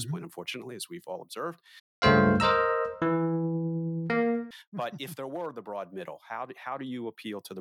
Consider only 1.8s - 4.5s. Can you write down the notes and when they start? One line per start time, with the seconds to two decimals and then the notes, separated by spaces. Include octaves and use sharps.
2.02 C#2 G2 A3 C5 F5
2.40 A#4 C5 D#5 A#5 E6
3.02 E3
4.10 A#3